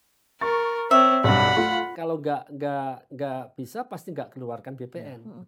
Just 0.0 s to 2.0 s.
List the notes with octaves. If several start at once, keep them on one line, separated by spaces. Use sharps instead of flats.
A#4 C#6 A6
C4 C#5 E5
B1 G2 F#5 B5
A3 F4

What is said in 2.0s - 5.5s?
Kalau nggak nggak nggak bisa pasti nggak keluarkan BPN.